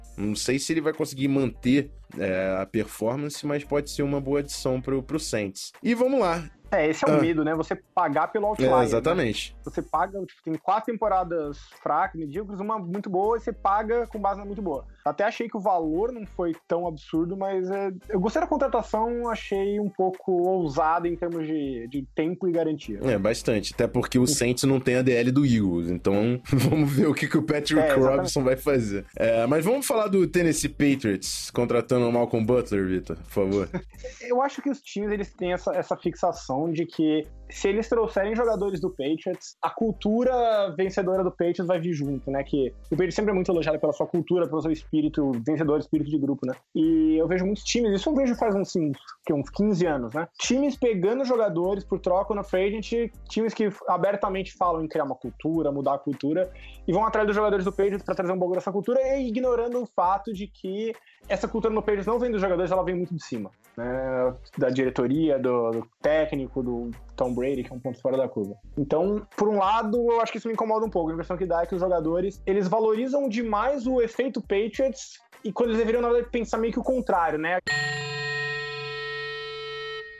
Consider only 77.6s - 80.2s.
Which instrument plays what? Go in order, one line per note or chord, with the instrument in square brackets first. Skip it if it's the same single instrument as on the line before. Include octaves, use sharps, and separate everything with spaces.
[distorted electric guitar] A4 F#5 [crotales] A#6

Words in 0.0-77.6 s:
Não sei se ele vai conseguir manter é, a performance, mas pode ser uma boa adição para o Saints. E vamos lá. É, esse é o ah. medo, né? Você pagar pelo outlier. É, exatamente. Né? Você paga, tipo, tem quatro temporadas fracas, medíocres, uma muito boa, e você paga com base na muito boa. Até achei que o valor não foi tão absurdo, mas é, eu gostei da contratação, achei um pouco ousada em termos de, de tempo e garantia. É, bastante. Até porque o Saints não tem a DL do Eagles, então vamos ver o que, que o Patrick é, Robinson vai fazer. É, mas vamos falar do Tennessee Patriots contratando o Malcolm Butler, Vitor, por favor. eu acho que os times eles têm essa, essa fixação de que se eles trouxerem jogadores do Patriots, a cultura vencedora do Patriots vai vir junto, né? Que o Patriots sempre é muito elogiado pela sua cultura, pelo seu espírito vencedor, espírito de grupo, né? E eu vejo muitos times, isso eu vejo faz uns, assim, uns 15 anos, né? Times pegando jogadores por troca na free agent, times que abertamente falam em criar uma cultura, mudar a cultura, e vão atrás dos jogadores do Patriots para trazer um pouco dessa cultura, e ignorando o fato de que essa cultura no Patriots não vem dos jogadores, ela vem muito de cima. Né? Da diretoria, do, do, técnico, do Tom Brady, que é um ponto fora da curva. Então, por um lado, eu acho que isso me incomoda um pouco. A impressão que dá é que os jogadores, eles valorizam demais o efeito Patriots e quando eles deveriam, na verdade, pensar meio que o contrário, né?